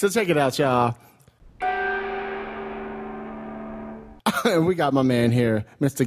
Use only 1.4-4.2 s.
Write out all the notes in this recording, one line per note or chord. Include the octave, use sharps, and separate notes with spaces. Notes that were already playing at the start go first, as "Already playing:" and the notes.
D2 G4 F#5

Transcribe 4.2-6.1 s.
we got my man here, Mr.